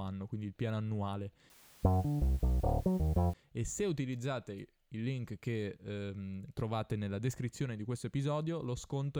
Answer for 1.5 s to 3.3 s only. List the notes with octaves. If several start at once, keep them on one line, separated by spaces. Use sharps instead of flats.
F#2
D3
C2
B1
D1
F#3
D#2
F2